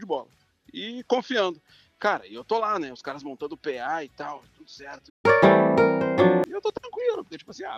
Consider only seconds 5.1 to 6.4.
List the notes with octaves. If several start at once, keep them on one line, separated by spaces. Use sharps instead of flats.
A#4 C#5 D5
E3 G3 A3 C4
A#4
C5
F3 F#3 D4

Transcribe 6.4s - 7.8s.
E eu tô tranquilo, porque, tipo assim, a